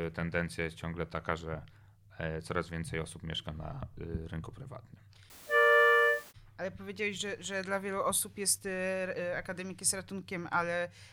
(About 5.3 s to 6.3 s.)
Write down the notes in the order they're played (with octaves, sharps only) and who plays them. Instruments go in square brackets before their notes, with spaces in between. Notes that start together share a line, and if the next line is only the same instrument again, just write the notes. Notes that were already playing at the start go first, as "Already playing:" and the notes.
[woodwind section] A#4 D5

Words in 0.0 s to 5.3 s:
tendencja jest ciągle taka, że E, coraz więcej osób mieszka na rynku prywatnym.